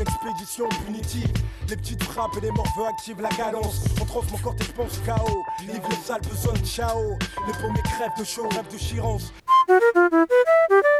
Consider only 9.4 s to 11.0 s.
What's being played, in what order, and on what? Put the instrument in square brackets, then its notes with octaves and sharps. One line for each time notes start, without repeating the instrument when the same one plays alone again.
[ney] C6
F#4
A#4
F4
E4
B4
E5
G4
D5